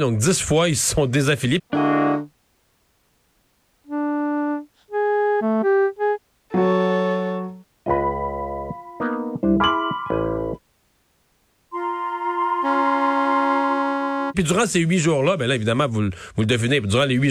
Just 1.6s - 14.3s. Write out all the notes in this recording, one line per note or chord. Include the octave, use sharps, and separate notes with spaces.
D3 G#3 A#3 D4 E4 F#4 D#5
D4
G#4
A3
G4
G#4
F#3 F#4 A4 C#5
C#2 F4 B4 D#5 B5
A#3 B3 D#4
C#2 G3 D4 E4 C5
E4 G#4 G#5 B5 C6 D6 F6 F#7
A1 G#5
F4 A#5 C6
C#4